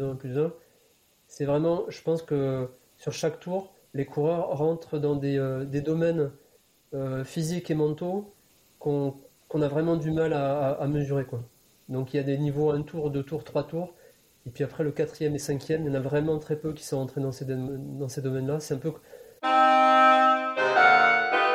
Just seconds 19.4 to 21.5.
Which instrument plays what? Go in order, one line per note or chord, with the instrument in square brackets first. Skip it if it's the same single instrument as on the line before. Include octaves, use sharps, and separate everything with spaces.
[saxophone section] C4 D#4
G#2 C3 D#4 C5
A#2 D3 F5 F#5
A3 D#4 F4 G4 B4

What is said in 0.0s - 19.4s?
1 plus 1. C'est vraiment, je pense que sur chaque tour, les coureurs rentrent dans des, euh, domaines euh, physiques et mentaux qu'on a vraiment du mal à, mesurer. Quoi. Donc il y a des niveaux un tour, deux tours, trois tours. Et puis après le quatrième et cinquième, il y en a vraiment très peu qui sont entrés dans ces, dans ces domaines-là. C'est un peu.